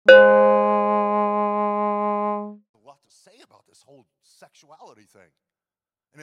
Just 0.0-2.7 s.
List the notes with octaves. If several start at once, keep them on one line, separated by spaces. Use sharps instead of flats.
G#3 C5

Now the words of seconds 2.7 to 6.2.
a lot to say about this whole sexuality thing. And